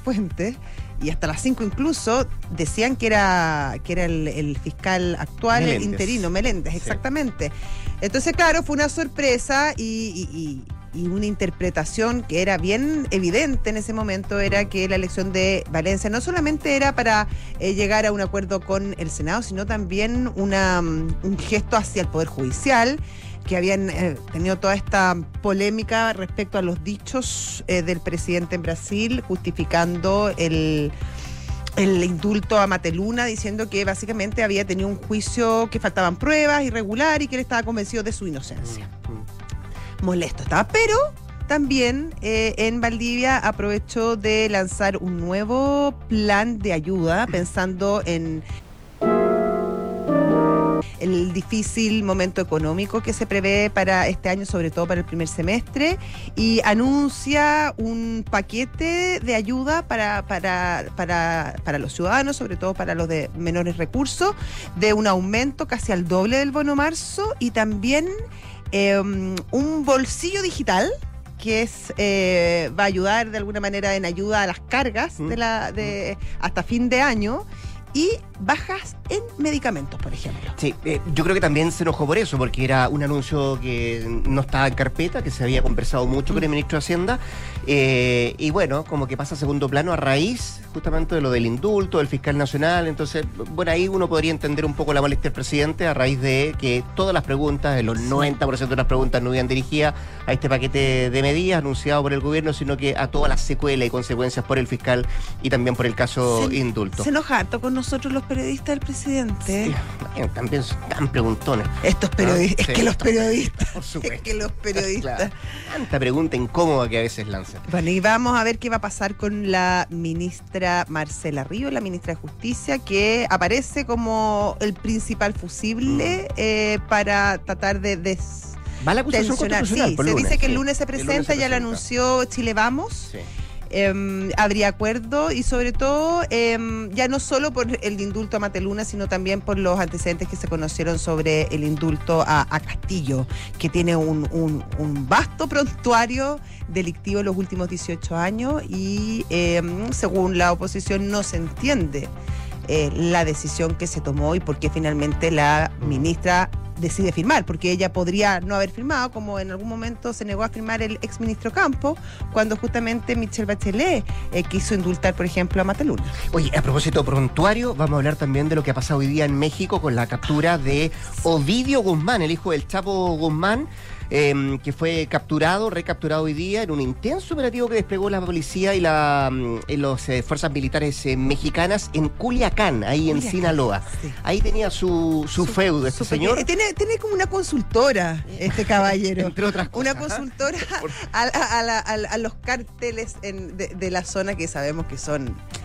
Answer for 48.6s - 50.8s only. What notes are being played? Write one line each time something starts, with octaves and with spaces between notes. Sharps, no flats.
F#3 A3 A#3 F4 G#4 E5
E3 C#4 D#4 D5
A3 D#4 G4 A#4